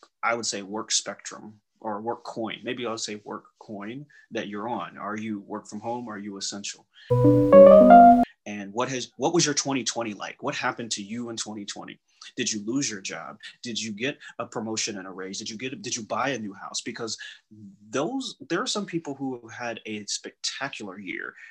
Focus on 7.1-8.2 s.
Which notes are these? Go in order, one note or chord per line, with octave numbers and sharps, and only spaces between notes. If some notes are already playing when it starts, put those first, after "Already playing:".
Already playing: B2 B4
D4
G3 C#5
D5
D#5
B3
F5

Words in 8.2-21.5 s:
and what has what was your 2020 like what happened to you in 2020 did you lose your job? Did you get a promotion and a raise? Did you get did you buy a new house? Because those there are some people who have had a spectacular year.